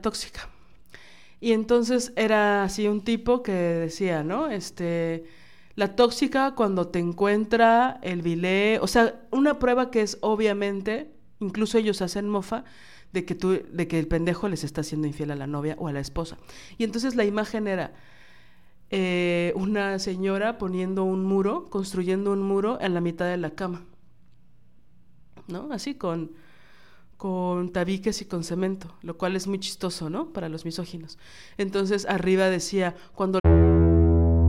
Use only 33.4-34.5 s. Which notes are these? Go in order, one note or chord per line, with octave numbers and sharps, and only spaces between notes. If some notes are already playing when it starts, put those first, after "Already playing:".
E2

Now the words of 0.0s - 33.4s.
tóxica. Y entonces era así un tipo que decía, ¿no? Este, la tóxica cuando te encuentra el bilé, o sea, una prueba que es obviamente, incluso ellos hacen mofa, de que tú, de que el pendejo les está haciendo infiel a la novia o a la esposa. Y entonces la imagen era eh, una señora poniendo un muro, construyendo un muro en la mitad de la cama. ¿No? Así con con tabiques y con cemento, lo cual es muy chistoso, ¿no? Para los misóginos. Entonces arriba decía, cuando